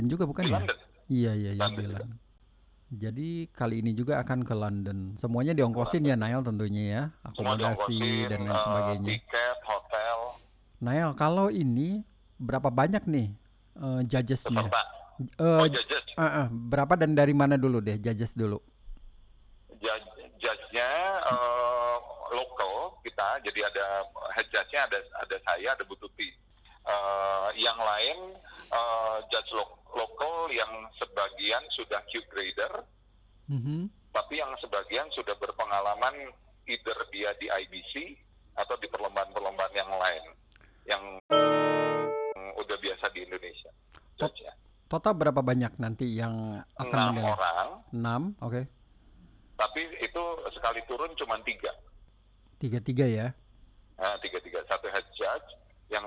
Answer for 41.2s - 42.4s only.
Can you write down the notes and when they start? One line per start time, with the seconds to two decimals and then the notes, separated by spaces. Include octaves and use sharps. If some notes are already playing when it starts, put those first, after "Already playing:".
41.31 A#2 D#3 D#4 A4 D5 E6 G7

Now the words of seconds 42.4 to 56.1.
udah biasa di Indonesia. Judge-nya. Total berapa banyak nanti yang akan Enam menilai? orang, Enam, oke. tapi itu sekali turun cuma tiga. Tiga-tiga ya. Nah, tiga-tiga. Satu head judge, yang